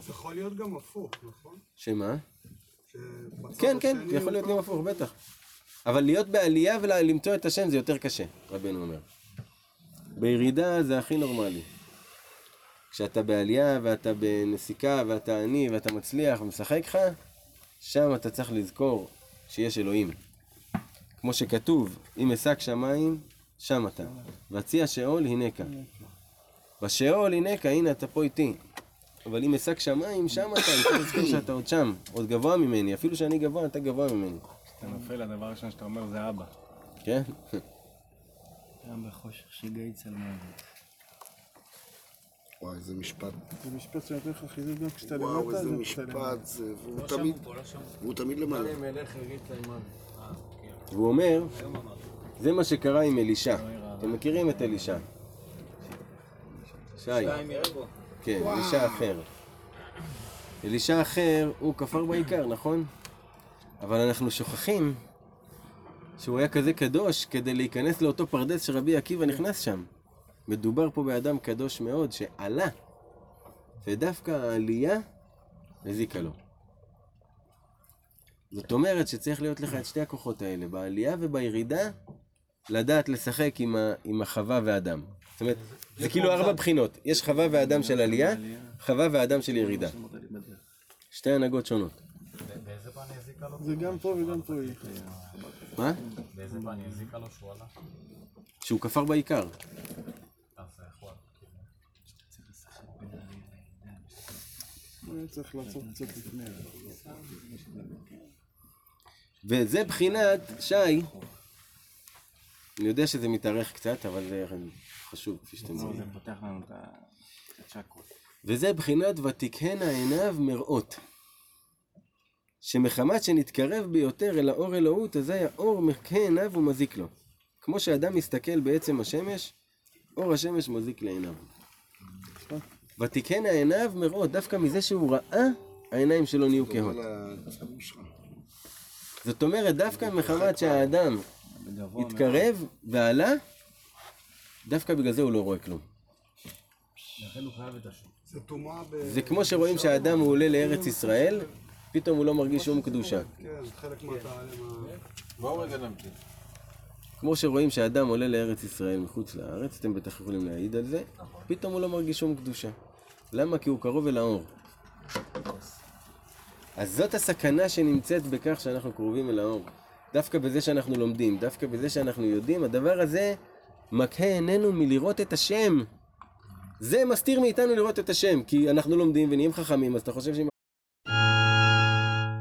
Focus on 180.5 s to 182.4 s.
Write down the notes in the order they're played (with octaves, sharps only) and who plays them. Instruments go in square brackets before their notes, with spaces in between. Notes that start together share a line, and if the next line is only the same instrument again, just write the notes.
[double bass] A2 [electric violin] G#5 F6